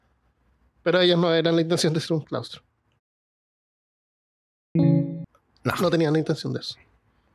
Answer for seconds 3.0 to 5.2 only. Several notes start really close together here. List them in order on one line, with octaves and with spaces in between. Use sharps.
E3 C#4 C#3